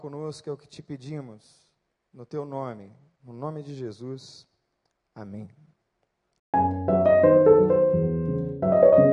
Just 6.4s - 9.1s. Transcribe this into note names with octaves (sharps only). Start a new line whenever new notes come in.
F#2 G#5
F#3 E5
D#5
D#3 C5
A4
F#3
C5
E2
C#3
F#3 E5
D#5
C#5
D#5
C#3